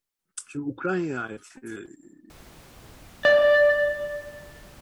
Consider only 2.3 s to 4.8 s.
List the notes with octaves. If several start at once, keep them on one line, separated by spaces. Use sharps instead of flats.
D5